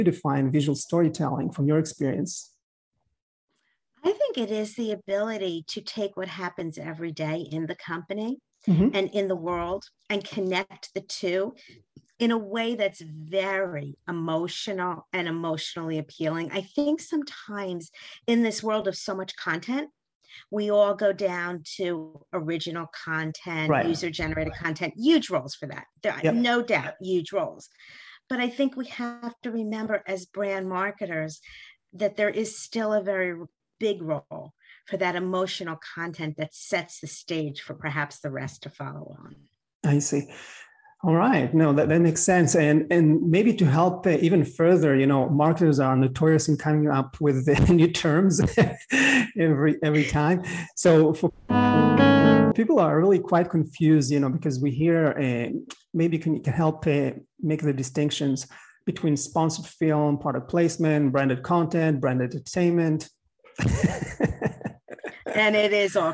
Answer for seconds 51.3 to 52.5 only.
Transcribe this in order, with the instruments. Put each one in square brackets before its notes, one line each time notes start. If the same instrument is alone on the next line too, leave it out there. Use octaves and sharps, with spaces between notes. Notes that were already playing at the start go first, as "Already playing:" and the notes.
[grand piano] G#2 [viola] B3
[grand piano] D#3 A3
[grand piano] G#2 [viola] C#4
[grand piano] D#3 A3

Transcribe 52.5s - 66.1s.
people are really quite confused, you know, because we hear uh, maybe can can help uh, make the distinctions between sponsored film, product placement, branded content, branded entertainment. and it is all